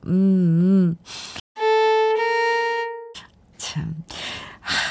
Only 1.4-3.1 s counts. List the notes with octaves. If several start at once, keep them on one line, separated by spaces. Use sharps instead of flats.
A4
A#4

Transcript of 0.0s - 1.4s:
음, 음.